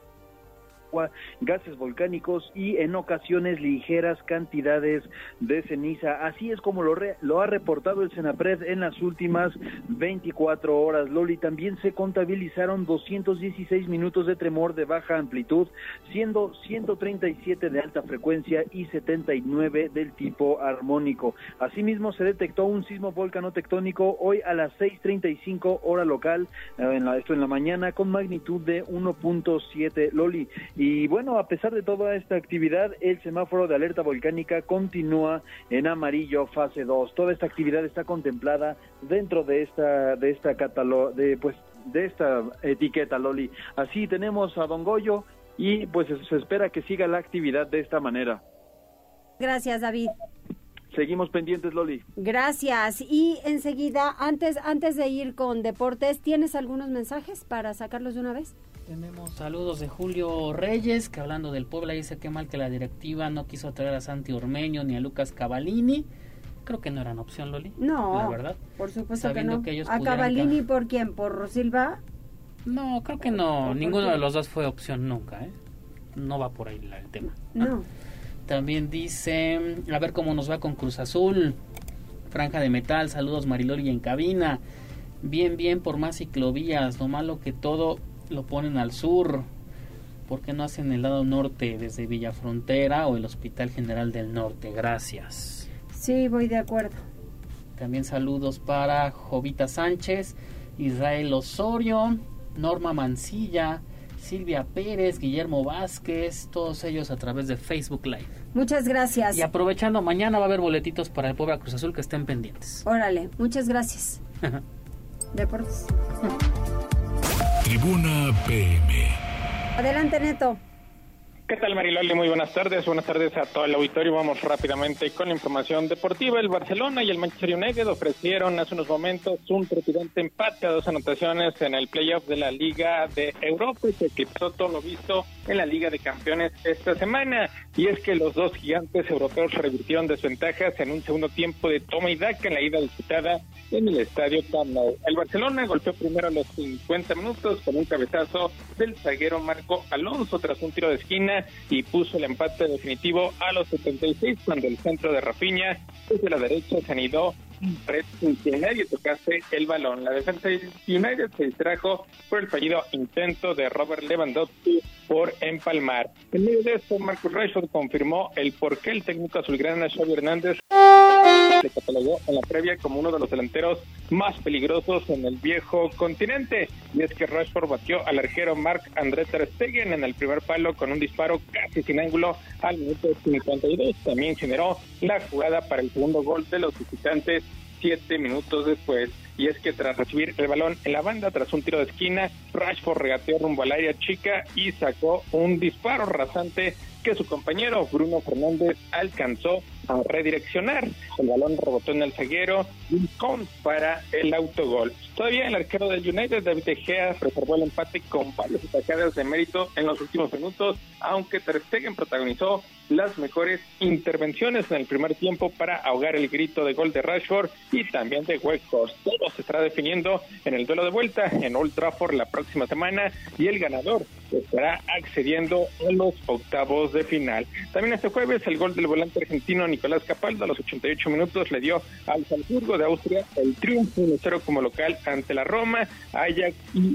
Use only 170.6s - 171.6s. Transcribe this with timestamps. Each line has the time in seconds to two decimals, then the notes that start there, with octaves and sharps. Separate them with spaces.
170.72 G4
171.24 F4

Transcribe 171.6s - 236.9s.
le catalogó en la previa como uno de los delanteros más peligrosos en el viejo continente. Y es que Rashford batió al arquero Marc André Ter Stegen en el primer palo con un disparo casi sin ángulo al minuto 52. También generó la jugada para el segundo gol de los visitantes siete minutos después. Y es que tras recibir el balón en la banda, tras un tiro de esquina, Rashford regateó rumbo al área chica y sacó un disparo rasante que su compañero Bruno Fernández alcanzó a redireccionar. El balón rebotó en el zaguero y con para el autogol. Todavía el arquero del United, David De Gea, preservó el empate con varios atacadas de mérito en los últimos minutos, aunque Ter Stegen protagonizó las mejores intervenciones en el primer tiempo para ahogar el grito de gol de Rashford y también de Weghorst. Todo se estará definiendo en el duelo de vuelta en Old Trafford la próxima semana y el ganador estará accediendo a los octavos de final. También este jueves el gol del volante argentino Nicolás Capaldo a los 88 minutos le dio al Salzburgo de Austria el triunfo 1-0 como local ante la Roma, Ajax y